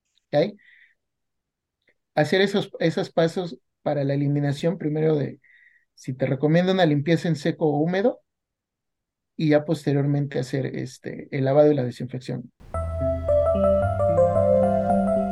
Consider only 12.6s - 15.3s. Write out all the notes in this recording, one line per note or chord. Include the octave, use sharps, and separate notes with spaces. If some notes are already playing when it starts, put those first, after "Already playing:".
E2 E5
C3
E2 D5
E5
G3
E5
G2 F5
D5
E3
C5
G2 E5
G3 F5
G3 F5
E5
G3